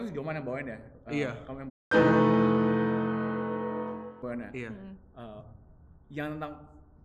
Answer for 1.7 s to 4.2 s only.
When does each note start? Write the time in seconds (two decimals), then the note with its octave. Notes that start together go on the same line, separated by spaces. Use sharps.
1.91 F1 E3 A3 D#4 B4 G6